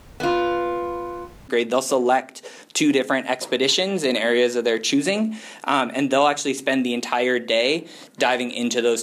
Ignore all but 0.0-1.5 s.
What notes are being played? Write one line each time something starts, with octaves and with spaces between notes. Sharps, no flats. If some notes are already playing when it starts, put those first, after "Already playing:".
B3 F4